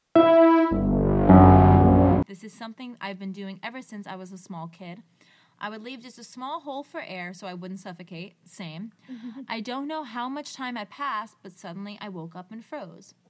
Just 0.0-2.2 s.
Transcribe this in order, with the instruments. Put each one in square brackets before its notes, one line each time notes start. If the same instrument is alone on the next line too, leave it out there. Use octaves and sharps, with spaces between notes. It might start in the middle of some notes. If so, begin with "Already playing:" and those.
[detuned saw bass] E4 [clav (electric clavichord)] E5
[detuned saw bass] G1
[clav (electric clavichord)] F#2
[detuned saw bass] A#1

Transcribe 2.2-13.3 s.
This is something I've been doing ever since I was a small kid. I would leave just a small hole for air so I wouldn't suffocate. Same. I don't know how much time had passed, but suddenly I woke up and froze.